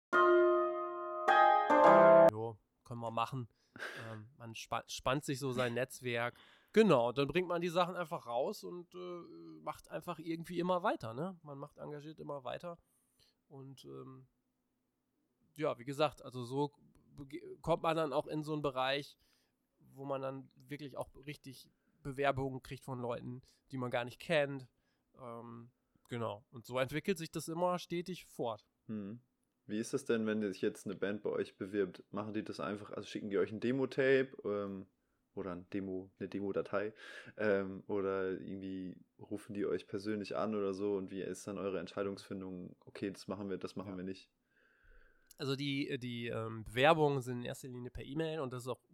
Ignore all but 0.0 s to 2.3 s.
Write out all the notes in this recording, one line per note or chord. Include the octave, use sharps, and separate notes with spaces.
F4 D#5
G#4 D#5 G5 G#5
D4 C5
E3 G3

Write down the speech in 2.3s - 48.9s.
Jo, können wir machen. Ähm, man spa spannt sich so sein Netzwerk. Genau, dann bringt man die Sachen einfach raus und äh, macht einfach irgendwie immer weiter, ne? Man macht engagiert immer weiter. Und ähm, ja, wie gesagt, also so kommt man dann auch in so einen Bereich, wo man dann wirklich auch richtig Bewerbungen kriegt von Leuten, die man gar nicht kennt. Ähm, genau. Und so entwickelt sich das immer stetig fort. Hm. Wie ist das denn, wenn sich jetzt eine Band bei euch bewirbt? Machen die das einfach, also schicken die euch ein Demo-Tape? Ähm oder ein Demo, eine Demo-Datei ähm, oder irgendwie rufen die euch persönlich an oder so und wie ist dann eure Entscheidungsfindung, okay, das machen wir, das machen ja. wir nicht? Also die, die ähm, Bewerbungen sind in erster Linie per E-Mail und das ist auch